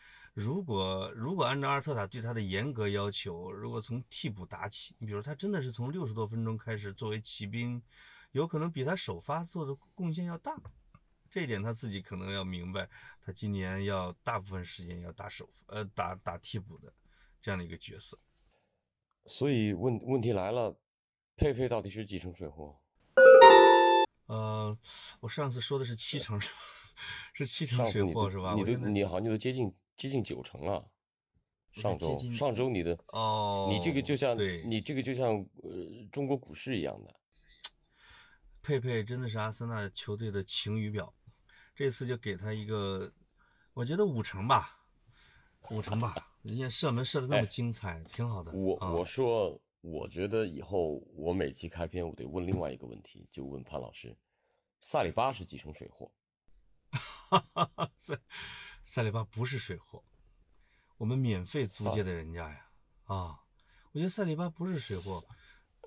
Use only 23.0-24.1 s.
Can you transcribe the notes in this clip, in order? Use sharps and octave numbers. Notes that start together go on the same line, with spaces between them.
C5
A#4
A4
G4 A#5
F4 A5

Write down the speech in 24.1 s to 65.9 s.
呃，我上次说的是七成是吧？是七成水货是吧？你都你好像你都接近接近九成了。上周上周你的哦，你这个就像对你这个就像呃中国股市一样的，佩佩真的是阿森纳球队的晴雨表，这次就给他一个，我觉得五成吧，五成吧，人家射门射的那么精彩，挺好的。啊我我说，我觉得以后我每期开篇我得问另外一个问题，就问潘老师，萨里巴是几成水货？哈哈塞塞里巴不是水货，我们免费租借的人家呀啊！我觉得塞里巴不是水货，